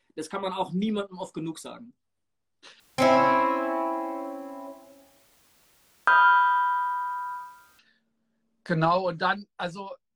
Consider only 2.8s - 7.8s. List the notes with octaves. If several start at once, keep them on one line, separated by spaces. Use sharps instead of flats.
C4 C#4 E4
B5 D#6 F6 G6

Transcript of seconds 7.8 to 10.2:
Genau, und dann, also